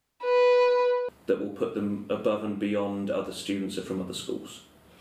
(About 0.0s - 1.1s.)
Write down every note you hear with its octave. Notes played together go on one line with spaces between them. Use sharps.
B4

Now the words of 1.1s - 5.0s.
that will put them above and beyond other students from other schools.